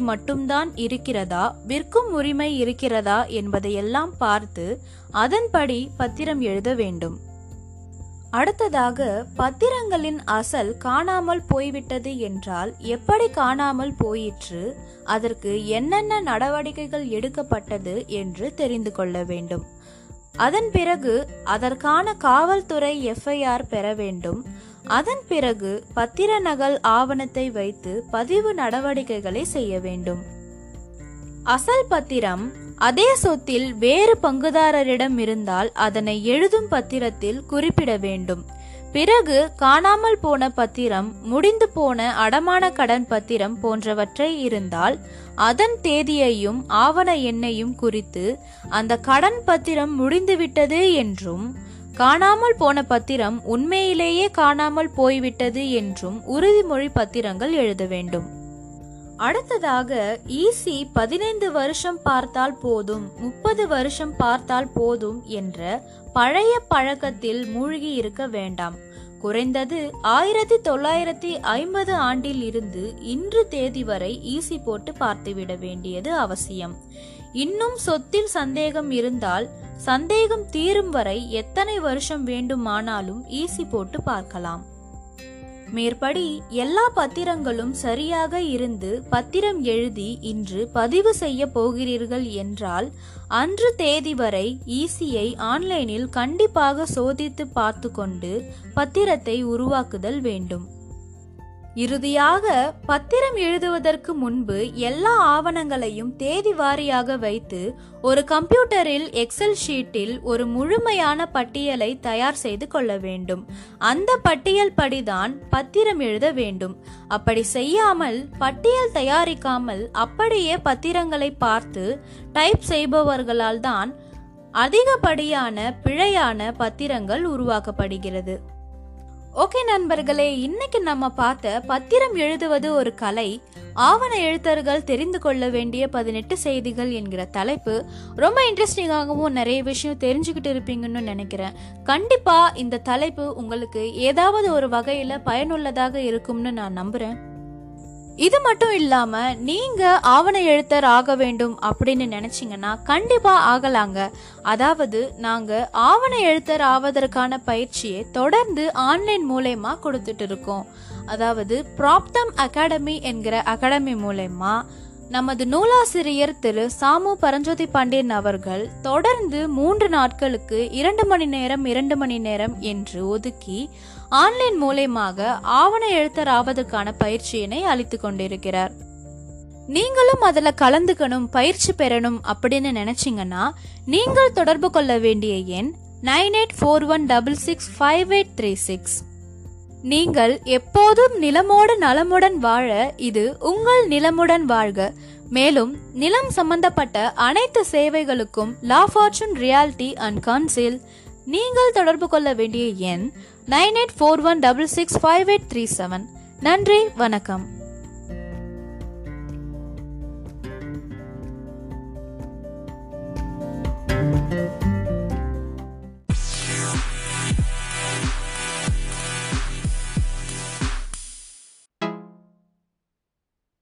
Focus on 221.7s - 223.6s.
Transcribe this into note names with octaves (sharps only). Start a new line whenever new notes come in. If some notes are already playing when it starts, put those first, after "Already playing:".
F3 G#3 E4 G#4 E5